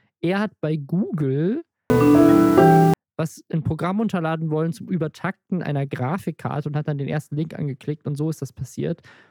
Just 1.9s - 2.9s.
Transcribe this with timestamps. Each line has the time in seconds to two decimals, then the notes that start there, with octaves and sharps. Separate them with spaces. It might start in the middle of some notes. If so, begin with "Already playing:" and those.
Already playing: B2 B3 A4
2.01 D4
2.15 E4
2.29 G3
2.57 E3 G4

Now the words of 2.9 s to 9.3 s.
was ein Programm unterladen wollen zum Übertakten einer Grafikkarte und hat dann den ersten Link angeklickt und so ist das passiert.